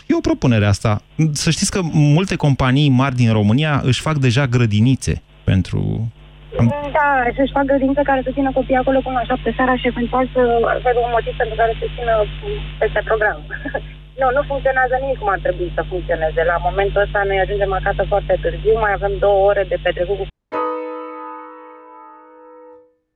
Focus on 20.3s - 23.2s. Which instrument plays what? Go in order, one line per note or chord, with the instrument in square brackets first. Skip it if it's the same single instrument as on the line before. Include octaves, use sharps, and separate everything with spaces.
[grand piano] D#4 A4 B4 C#5 B5 D#6